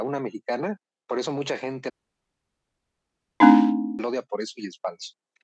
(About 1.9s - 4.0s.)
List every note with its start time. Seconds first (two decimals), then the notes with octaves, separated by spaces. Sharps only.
3.40 A3 C4 D4 D#4